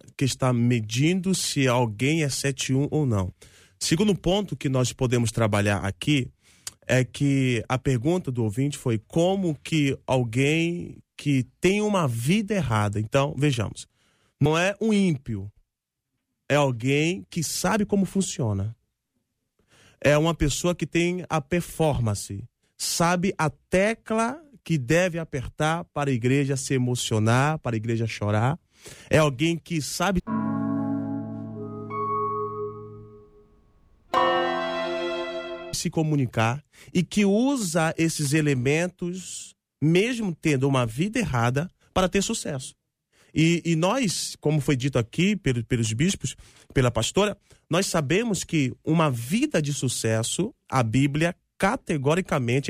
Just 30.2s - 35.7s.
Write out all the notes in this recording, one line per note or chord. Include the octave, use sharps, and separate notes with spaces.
A2 D#3 C#4
G#4
C#6
F3 C4 F4 E5 F#5 C#6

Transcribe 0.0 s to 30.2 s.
que está medindo se alguém é 71 ou não? Segundo ponto que nós podemos trabalhar aqui é que a pergunta do ouvinte foi como que alguém que tem uma vida errada. Então, vejamos. Não é um ímpio. É alguém que sabe como funciona. É uma pessoa que tem a performance, sabe a tecla que deve apertar para a igreja se emocionar, para a igreja chorar. É alguém que sabe